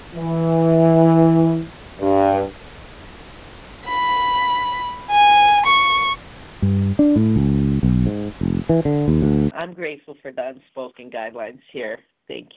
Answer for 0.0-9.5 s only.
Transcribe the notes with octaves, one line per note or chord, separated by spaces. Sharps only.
E3
G2
B5
G#5
C#6
G2
D4
A2
C#2
B1
G#2
F1
E3
D3
D#2
D2